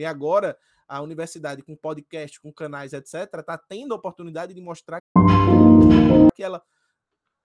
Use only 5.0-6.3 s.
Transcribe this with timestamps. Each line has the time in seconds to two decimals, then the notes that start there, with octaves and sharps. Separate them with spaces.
5.16 G2 C6
5.47 F3 A#3 D#4
5.79 D#2
6.10 D#3 C4 D#4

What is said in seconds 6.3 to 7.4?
que ela